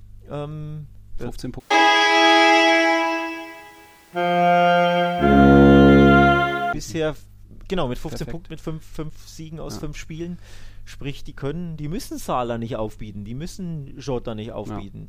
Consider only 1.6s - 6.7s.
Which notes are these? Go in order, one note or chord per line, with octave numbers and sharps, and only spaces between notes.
E4 G#4
F3
C#2 F4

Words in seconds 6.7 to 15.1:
Bisher, genau, mit 15 Perfekt. Punkten, mit 5 fünf, fünf Siegen aus 5 ja. Spielen. Sprich, die können, die müssen Salah nicht aufbieten, die müssen Jota nicht aufbieten.